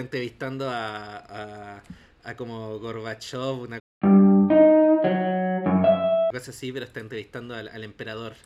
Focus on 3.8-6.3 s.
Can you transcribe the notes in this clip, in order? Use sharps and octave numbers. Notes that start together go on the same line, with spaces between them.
G2
D#4
F#3
F#2
E5